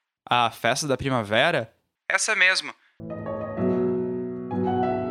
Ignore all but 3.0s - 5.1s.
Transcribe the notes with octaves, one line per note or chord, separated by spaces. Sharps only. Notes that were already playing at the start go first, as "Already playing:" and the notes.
Already playing: A2 E3
D#5
C#5
D#5
B2 F#3 E5
B2 F#3 G#5
F#5
E5